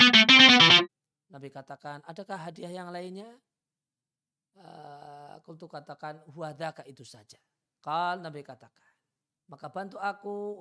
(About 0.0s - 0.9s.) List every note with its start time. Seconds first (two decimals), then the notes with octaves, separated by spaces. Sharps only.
0.01 B3
0.14 A3
0.29 C4
0.39 C4
0.49 B3
0.60 E3
0.70 F3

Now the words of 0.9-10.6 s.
Nabi katakan, adakah hadiah yang lainnya? Aku tuh katakan, huadaka itu saja. Kal Nabi katakan, maka bantu aku